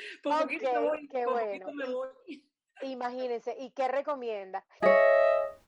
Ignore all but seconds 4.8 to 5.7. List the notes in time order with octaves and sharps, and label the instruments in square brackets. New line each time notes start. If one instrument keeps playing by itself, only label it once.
[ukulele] G#4 C#5 [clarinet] D#5 [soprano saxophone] E5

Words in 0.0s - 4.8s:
Por qué bueno. Me voy. Imagínense, ¿y qué recomienda?